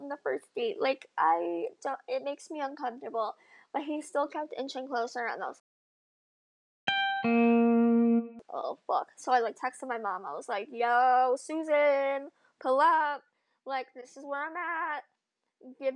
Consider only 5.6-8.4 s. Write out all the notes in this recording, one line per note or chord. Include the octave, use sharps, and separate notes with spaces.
G5
A#3